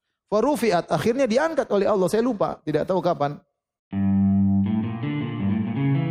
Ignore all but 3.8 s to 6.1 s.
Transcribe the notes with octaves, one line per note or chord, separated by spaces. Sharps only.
G2
A2
A#2
D3
A#2
G2
A2
A#2
C#3
E3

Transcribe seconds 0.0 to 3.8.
Farufiat akhirnya diangkat oleh Allah. Saya lupa, tidak tahu kapan.